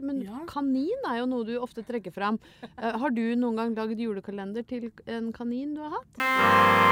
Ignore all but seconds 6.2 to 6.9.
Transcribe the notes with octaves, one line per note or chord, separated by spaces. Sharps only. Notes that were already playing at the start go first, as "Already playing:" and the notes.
Already playing: C4 C5
G2 F3 A#3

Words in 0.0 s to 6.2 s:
Men Ja. kanin er jo noe du ofte trekker fram. Eh, har du noen gang lagd julekalender til en kanin du har hatt?